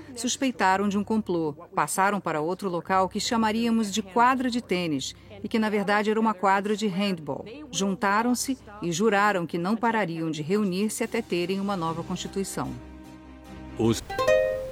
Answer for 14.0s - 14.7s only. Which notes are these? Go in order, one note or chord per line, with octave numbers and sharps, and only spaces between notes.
G4
C5
D#5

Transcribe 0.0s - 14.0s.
suspeitaram de um complô. Passaram para outro local que chamaríamos de quadra de tênis e que, na verdade, era uma quadra de handball. Juntaram-se e juraram que não parariam de reunir-se até terem uma nova Constituição. Os